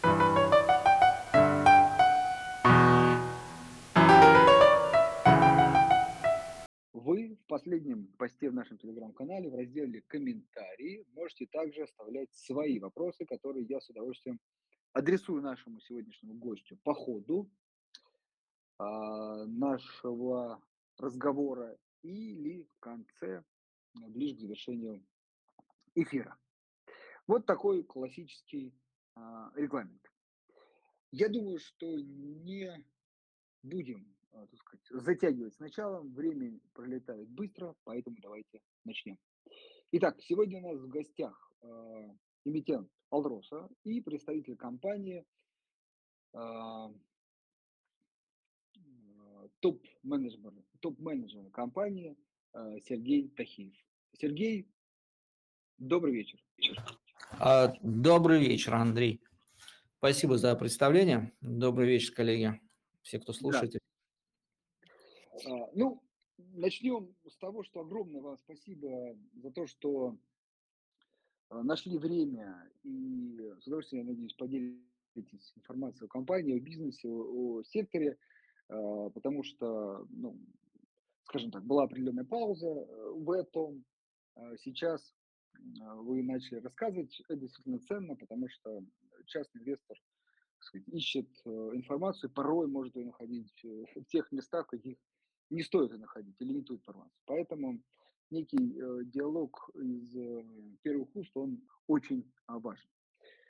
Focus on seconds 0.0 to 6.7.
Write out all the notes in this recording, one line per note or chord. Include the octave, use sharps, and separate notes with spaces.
G2 E3 B4
B4
C#5
D5
F#5
G5
F#5
G2 D3 E5
G5
F#5
E2 B2
F#2 E3
G4
A#4
B4
C#5
D5
E5
D2 C#3 E3 F#5
G5
F#5
G5
F#5
E5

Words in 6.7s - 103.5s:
вы в последнем посте в нашем телеграм-канале в разделе «Комментарии» можете также оставлять свои вопросы, которые я с удовольствием адресую нашему сегодняшнему гостю по ходу нашего разговора или в конце ближе к завершению эфира. Вот такой классический а, регламент. Я думаю, что не будем а, так сказать, затягивать с началом. Время пролетает быстро, поэтому давайте начнем. Итак, сегодня у нас в гостях э, эмитент Алроса и представитель компании э, топ-менеджер топ -менеджер компании Э, Сергей Тахиев. Сергей, добрый вечер. А, добрый вечер, Андрей. Спасибо за представление. Добрый вечер, коллеги, все, кто слушает. Да. Ну, начнем с того, что огромное вам спасибо за то, что э, нашли время и с удовольствием, я надеюсь, поделитесь информацией о компании, о бизнесе, о, о секторе, э, потому что ну, скажем так, была определенная пауза э, в этом. А сейчас э, вы начали рассказывать, это действительно ценно, потому что частный инвестор сказать, ищет э, информацию, порой может ее находить в тех местах, в каких не стоит ее находить или не ту информацию. Поэтому некий диалог из первых уст, он очень важен.